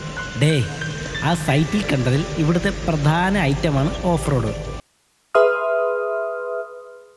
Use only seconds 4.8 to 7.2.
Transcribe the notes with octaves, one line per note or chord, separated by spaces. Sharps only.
G#4 B4 E5 C6 D#6 F6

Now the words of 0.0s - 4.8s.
ഡേ ആ സൈറ്റിൽ കണ്ടതിൽ ഇവിടുത്തെ പ്രധാന ഐറ്റമാണ് ഓഫ് റോഡ്